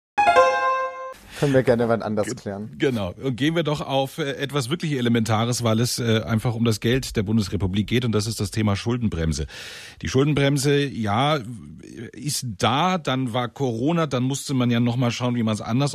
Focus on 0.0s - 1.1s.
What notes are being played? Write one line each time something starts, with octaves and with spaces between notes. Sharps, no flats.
G#5
F5
C5